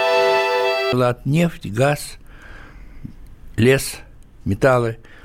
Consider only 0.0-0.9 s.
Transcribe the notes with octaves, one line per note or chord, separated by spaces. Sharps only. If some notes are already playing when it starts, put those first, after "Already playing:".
Already playing: G4 B4 E5 A5
G4 E5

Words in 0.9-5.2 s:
лад нефть, газ, лес, металлы.